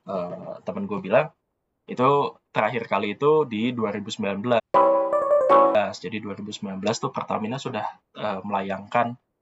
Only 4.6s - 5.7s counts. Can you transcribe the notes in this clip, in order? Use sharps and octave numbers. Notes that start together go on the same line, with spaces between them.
G3 C4 E4 G#4 B4 C#5
D5
C#5
D5
C5
E3 A3 C#4 F#4 C#5